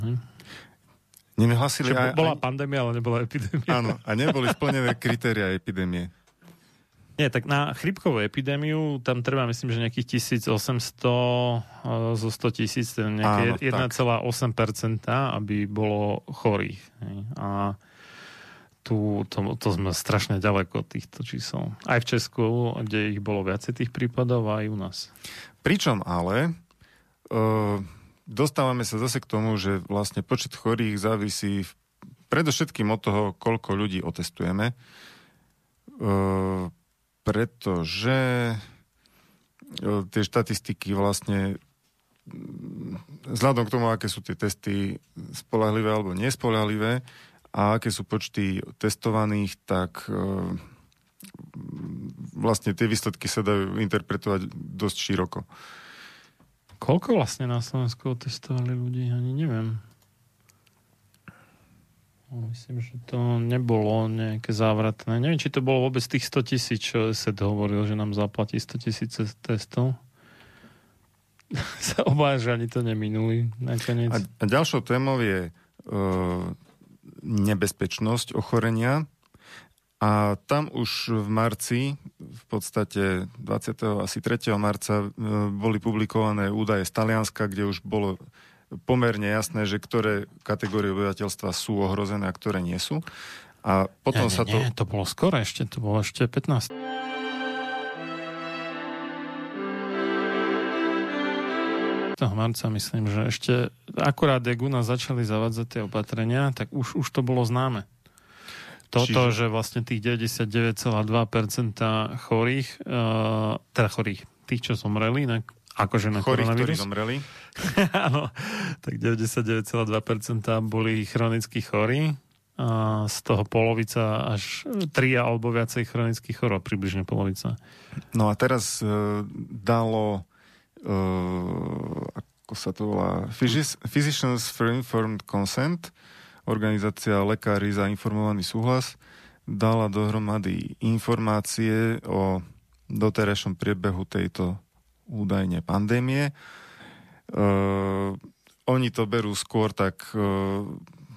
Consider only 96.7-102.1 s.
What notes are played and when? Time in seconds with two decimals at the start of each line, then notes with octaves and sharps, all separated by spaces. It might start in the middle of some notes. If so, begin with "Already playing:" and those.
Already playing: D3 C4
96.82 G5
97.97 E3 C4 E5
98.36 E5
98.76 D4
99.53 D3 G3 C4
99.93 E4
100.31 E4
100.70 E4
101.09 D3 G3 C4 D4
101.48 E4